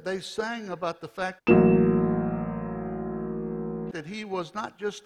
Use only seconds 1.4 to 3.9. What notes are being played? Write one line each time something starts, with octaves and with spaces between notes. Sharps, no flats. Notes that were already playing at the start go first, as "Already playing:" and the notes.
A1 F#3 A#3 E7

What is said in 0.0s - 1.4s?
they sang about the fact